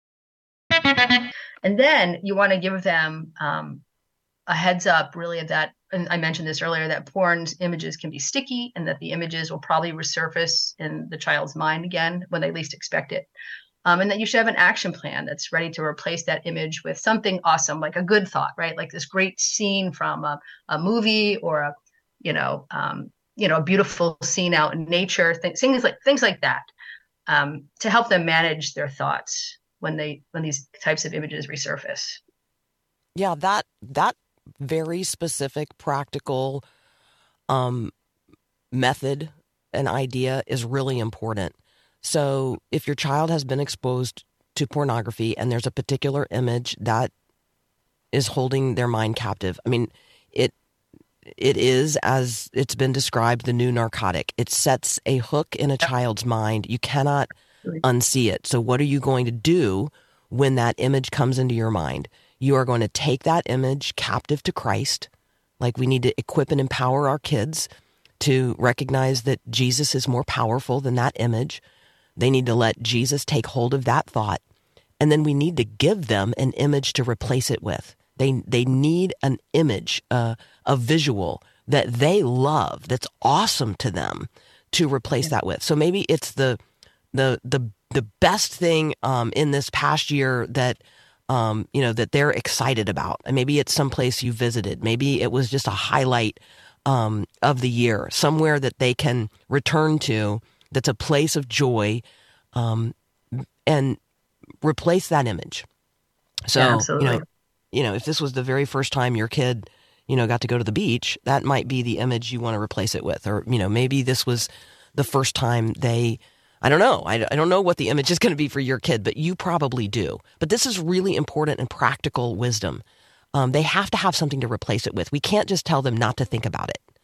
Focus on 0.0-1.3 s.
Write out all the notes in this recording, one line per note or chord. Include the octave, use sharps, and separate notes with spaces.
E4
C#4
B3
B3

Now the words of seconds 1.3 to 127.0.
And then you want to give them um, a heads up, really, that, and I mentioned this earlier, that porn's images can be sticky and that the images will probably resurface in the child's mind again when they least expect it um, and that you should have an action plan that's ready to replace that image with something awesome, like a good thought, right? Like this great scene from a, a movie or a, you know, um, you know, a beautiful scene out in nature, th- things like things like that, um, to help them manage their thoughts when they when these types of images resurface. Yeah, that that very specific, practical um, method and idea is really important so if your child has been exposed to pornography and there's a particular image that is holding their mind captive. I mean, it it is as it's been described the new narcotic. It sets a hook in a child's mind. You cannot unsee it. So what are you going to do when that image comes into your mind? You are going to take that image captive to Christ. Like we need to equip and empower our kids to recognize that Jesus is more powerful than that image. They need to let Jesus take hold of that thought. And then we need to give them an image to replace it with. They, they need an image, uh, a visual that they love, that's awesome to them to replace that with. So maybe it's the, the, the, the best thing um, in this past year that um, you know that they're excited about. And maybe it's someplace you visited. Maybe it was just a highlight um, of the year, somewhere that they can return to that's a place of joy um, and replace that image. So, Absolutely. you know, you know, if this was the very first time your kid, you know, got to go to the beach, that might be the image you want to replace it with. Or, you know, maybe this was the first time they, I don't know. I, I don't know what the image is going to be for your kid, but you probably do. But this is really important and practical wisdom. Um, they have to have something to replace it with. We can't just tell them not to think about it.